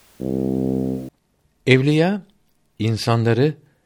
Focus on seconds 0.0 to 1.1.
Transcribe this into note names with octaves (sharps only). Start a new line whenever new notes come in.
C2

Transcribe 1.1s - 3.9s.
Evliya insanları